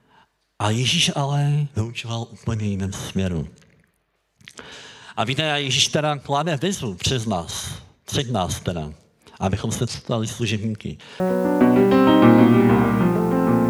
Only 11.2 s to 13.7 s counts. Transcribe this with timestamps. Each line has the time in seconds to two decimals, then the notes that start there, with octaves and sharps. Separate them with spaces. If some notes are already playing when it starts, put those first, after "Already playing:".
Already playing: F#3
11.29 B3
11.45 D4
11.61 B2
11.76 G3
11.91 C4
12.07 D#4
12.22 A#2
12.38 B2
12.54 G3
12.69 C2
12.84 C2
13.01 F3
13.16 A3
13.31 C4
13.47 A#2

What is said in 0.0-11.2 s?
a Ježíš ale vyučoval úplně jiném směru. A víte, a Ježíš teda klade výzvu přes nás, před nás teda, abychom se stali služebníky.